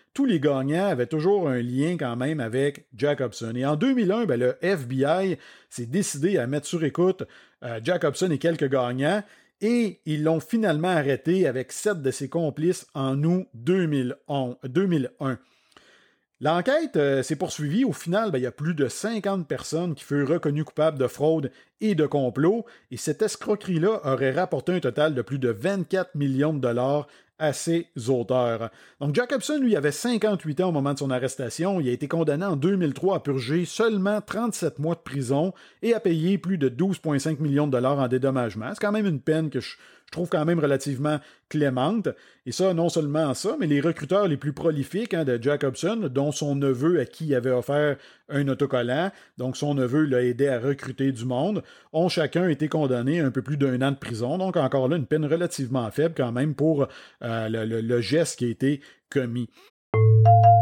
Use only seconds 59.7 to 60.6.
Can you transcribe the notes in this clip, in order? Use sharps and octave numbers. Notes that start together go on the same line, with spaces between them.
A2
F5
F5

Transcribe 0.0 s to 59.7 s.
tous les gagnants avaient toujours un lien quand même avec Jacobson. Et en 2001, ben, le FBI s'est décidé à mettre sur écoute euh, Jacobson et quelques gagnants, et ils l'ont finalement arrêté avec sept de ses complices en août 2001. L'enquête euh, s'est poursuivie. Au final, ben, il y a plus de 50 personnes qui furent reconnues coupables de fraude et de complot, et cette escroquerie-là aurait rapporté un total de plus de 24 millions de dollars à ses auteurs. Donc Jacobson, lui, avait 58 ans au moment de son arrestation. Il a été condamné en 2003 à purger seulement 37 mois de prison et à payer plus de 12,5 millions de dollars en dédommagement. C'est quand même une peine que je, trouve quand même relativement clémente. Et ça, non seulement ça, mais les recruteurs les plus prolifiques hein, de Jacobson, dont son neveu à qui il avait offert un autocollant, donc son neveu l'a aidé à recruter du monde, ont chacun été condamnés à un peu plus d'un an de prison. Donc encore là, une peine relativement faible quand même pour euh, le, geste qui a été commis.